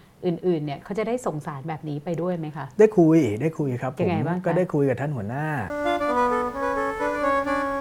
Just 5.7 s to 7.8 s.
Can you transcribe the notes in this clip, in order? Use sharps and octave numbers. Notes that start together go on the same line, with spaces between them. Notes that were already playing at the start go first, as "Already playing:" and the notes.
Already playing: D4
F4 F5
D4 D5
B3
B4
A4
C#4
B4
A4
D4 B4
D5
C#4 C#5
C#4 D4 D5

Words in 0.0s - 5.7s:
อื่นๆเนี่ยเขาจะได้ส่งสารแบบนี้ไปด้วยไหมคะ ได้คุยได้คุยครับผมก็ได้คุยกับท่านหัวหน้า